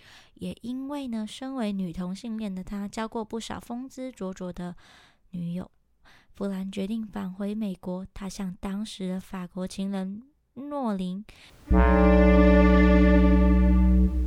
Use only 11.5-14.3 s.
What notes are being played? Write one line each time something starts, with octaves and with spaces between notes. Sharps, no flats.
B1 D4